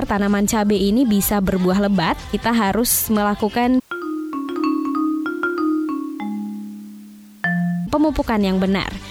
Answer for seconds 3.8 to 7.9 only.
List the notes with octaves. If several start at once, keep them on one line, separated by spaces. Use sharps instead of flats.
F4
D#4
C#4
F4
D#4
C#4
C#4
D#4
F4
F4
D#4
C#4
G#3
F3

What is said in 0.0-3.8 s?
tanaman cabai ini bisa berbuah lebat, kita harus melakukan